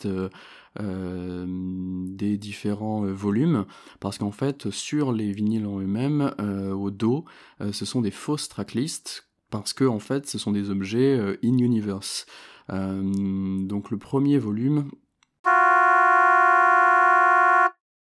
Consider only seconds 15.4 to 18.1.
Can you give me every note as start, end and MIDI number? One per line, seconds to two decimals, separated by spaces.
15.46 17.66 65
15.46 17.66 66